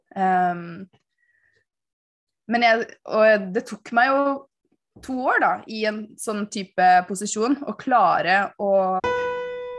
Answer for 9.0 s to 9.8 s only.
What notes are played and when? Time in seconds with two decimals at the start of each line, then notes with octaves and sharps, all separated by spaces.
9.04 B4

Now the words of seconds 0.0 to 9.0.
Um, men jeg, og det tok meg jo to år da, i en sånn type posisjon og klare å